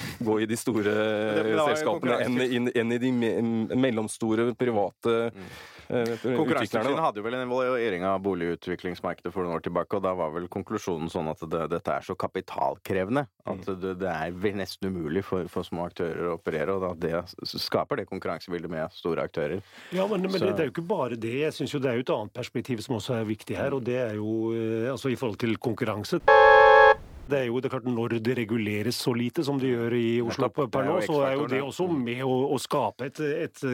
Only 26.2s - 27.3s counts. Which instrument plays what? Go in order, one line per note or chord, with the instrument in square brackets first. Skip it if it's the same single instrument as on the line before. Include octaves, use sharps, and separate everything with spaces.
[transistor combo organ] A4 C5 C#5 G#5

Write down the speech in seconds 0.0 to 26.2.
gå i de store selskapene enn, enn, i de mellomstore private eh, Konkurransetilsynet utviklerne. hadde jo vel en evaluering av boligutviklingsmarkedet for noen år tilbake, og da var vel konklusjonen sånn at det, dette er så kapitalkrevende at det, det er nesten umulig for, for små aktører å operere, og da det skaper det konkurransebildet med store aktører. Ja, men, men det, det er jo ikke bare det. Jeg synes jo Det er jo et annet perspektiv som også er viktig her. og det er jo, eh, altså I forhold til konkurranse.